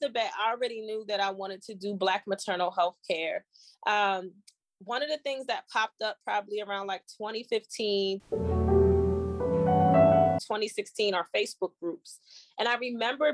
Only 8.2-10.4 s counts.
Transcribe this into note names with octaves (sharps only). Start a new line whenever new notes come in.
E2 B2 F#3 A3 A4
F#4
G4
G2 E3 A3 C#4 B4
F#5
F#5
E5
F#5